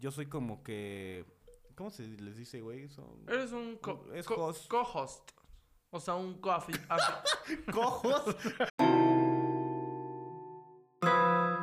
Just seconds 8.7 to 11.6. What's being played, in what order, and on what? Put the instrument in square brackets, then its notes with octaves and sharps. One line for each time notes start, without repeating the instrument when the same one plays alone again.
[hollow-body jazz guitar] C3 D#3 E4 [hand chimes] F#4 A5
[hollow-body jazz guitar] F3 B4 [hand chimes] D#6 E6 G#6